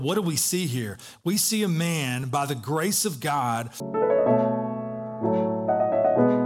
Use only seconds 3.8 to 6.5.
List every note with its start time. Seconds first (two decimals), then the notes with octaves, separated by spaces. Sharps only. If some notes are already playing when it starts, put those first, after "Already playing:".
Already playing: C#3 F#3 A3
3.94 A4
4.02 B4
4.10 C#5
4.18 D#5
4.26 B2 A3 C#5 E5
5.21 A2 F#3 A3
5.68 D#5 F#5
5.80 D#5 F#5
5.92 C#5 E5
6.04 D#5 F#5
6.15 B2 G#3 B3